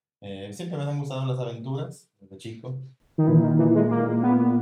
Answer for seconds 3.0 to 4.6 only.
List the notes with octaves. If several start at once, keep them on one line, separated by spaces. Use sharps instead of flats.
D#3
A#2 E3
D#3
E3
G#3
A#3
B3